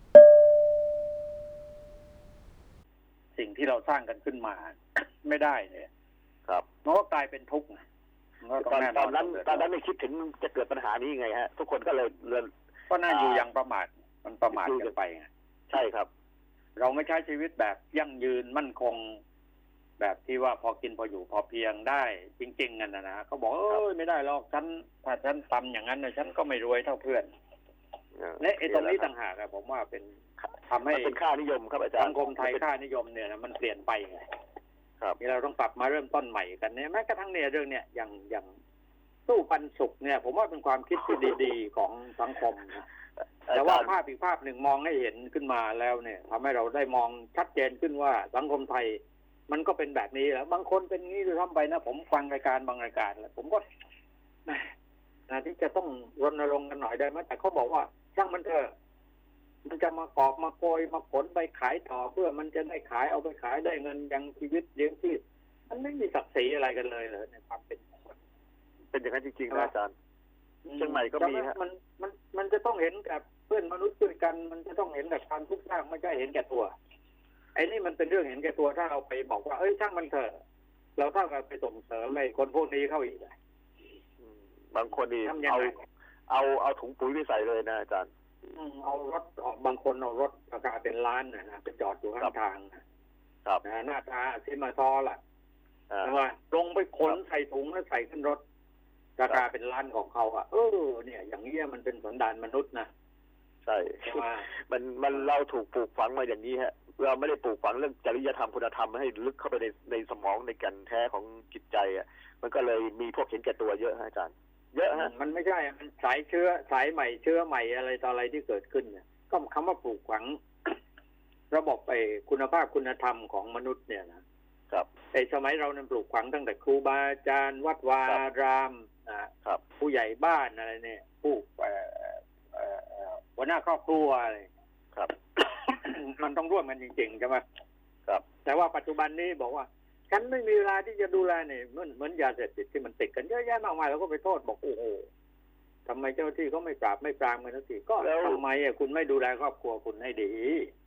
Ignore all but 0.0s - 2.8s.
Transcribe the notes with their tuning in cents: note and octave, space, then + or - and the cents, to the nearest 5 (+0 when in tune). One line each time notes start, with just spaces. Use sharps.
D5 +20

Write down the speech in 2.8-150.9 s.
สิ่งที่เราสร้างกันขึ้นมาไม่ได้เนี่ยครับมันก็กลายเป็นทุกข์นะมันก็ตต้อองนแน่ตนออนนนั้นงเดืดตอนนั้นไม่คิดถึงจะเกิดปัญหานี้ไงฮะ ทุกคนก็เลยเรือนก็น่าอยู่อ่าอย่างประมาทมันประมาทกันไปไงใช่ครับเราไม่ใช้ชีวิตแบบยั่งยืนมั่นคงแแบบที่ว่าพอกินพออยู่พอเพียงได้จริง ๆ กันนะนะเขาบอกเอ้ยไม่ได้หรอกฉันถ้าฉันทำอย่างนั้นนะฉันก็ไม่รวยเท่าเพื่อนและไอ้ตรงนี้ต่างหากอะผมว่าเป็นทำให้มันเป็นค่านิยมครับอาจารย์สังคมไทยค่านิยมเนี่ยนะมันเปลี่ยนไปไงครับนี่เราต้องกลับมาเริ่มต้นใหม่กันเนี่ยแม้กระทั่งเนี่ยเรื่องเนี่ยอย่างอย่างตู้ปันสุกเนี่ย ผมว่าเป็นความคิดที่ดีๆของสังคมนะแต่ว่าภาพอีกภาพหนึ่งมองให้เห็นขึ้นมาแล้วเนี่ยทำให้เราได้มองชัดเจนขึ้นว่าสังคมไทยมันก็เป็นแบบนี้แล้วบางคนเป็นงี้ด้วยซ้ำไปนะผมฟังรายการบางรายการแล้วผมก็แหม่นะที่จะต้องรณรงค์กันหน่อยได้ไหมแต่เขาบอกว่าช่างมันเถอะมันจะมากอบมาโกยมาขนไปขายต่อเพื่อมันจะได้ขายเอาไปขายได้เงินยังชีวิตเลี้ยงชีพมันไม่มีศักดิ์ศรีอะไรกันเลยเหรอในความเป็นคนเป็นอย่างนั้นจริงๆนะอาจารย์เชียงใหม่ก็มีฮะมันมันมันจะต้องเห็นกับเพื่อนมนุษย์ด้วยกัน มันจะต้องเห็นกับความทุกข์ยากไม่ใช่เห็นแก่ตัวไอ้นี่มันเป็นเรื่องเห็นแก่ตัวถ้าเราไปบอกว่าเอ้ยช่างมันเถอะเราเท่ากับไปส่งเสริมไอ้คนพวกนี้เข้าอีกอะอืมบางคนนี่ทำยังเอาไงเอาเอาถุงปุ๋ยไปใส่เลยนะอาจารย์อืมเอารถออกบางคนเอารถราคาเป็นล้านนะนะไปจอดอยู่ข้างทางนะครับนะหน้าตาซิมาซอล่ะอ่าใช่ไหมลงไปขนครับใส่ถุงแล้วใส่ขึ้นรถราคาเป็นล้านของเขาอะเออเนี่ย อย่างนี้ยมันเป็นสันดานมนุษย์นะใช่ใช่ไหมมันมันเราถูกปลูกฝังมาอย่างนี้ฮะเราไม่ได้ปลูกฝังเรื่องจริยธรรมคุณธรรมให้ลึกเข้าไปในในสมองในแกันแท้ของจิตใจอะมันก็เลยมีพวกเห็นแก่ตัวเยอะฮะอาจารย์เยอะฮะมันไม่ใช่อะมันสายเชื้อสายใหม่เชื้อใหม่อะไรต่ออะไรที่เกิดขึ้นเนี่ยก็คำว่าปลูกฝังระบบไปคุณภาพคุณธรรมของมนุษย์เนี่ยนะครับไอ้สมัยเรานั้นปลูกฝังตั้งแต่ครูบาอาจารย์ วัดวาครับอารามนะครับ ผู้ใหญ่บ้านอะไรเนี่ย ผู้เอ่อเอ่อเอ่อหัวหน้าครอบครัวอะไรครับมันต้องร่วมกันจริงๆใช่ไหมครับ แต่ว่าปัจจุบันนี้บอกว่าฉันไม่มีเวลาที่จะดูแลเนี่ยเหมือนเหมือนยาเสพติดที่มันติดกันเยอะแยะมากมายแล้วก็ไปโทษบอกโอ้โหทำไมเจ้าหน้าที่เขาไม่ปราบไม่ปรามกันสักทีก็แล้วทำไมอะคุณไม่ดูแลครอบครัวคุณให้ดี